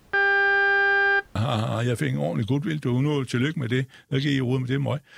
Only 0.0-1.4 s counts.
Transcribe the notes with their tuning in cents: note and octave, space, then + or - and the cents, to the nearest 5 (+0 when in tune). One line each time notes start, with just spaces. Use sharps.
G4 +25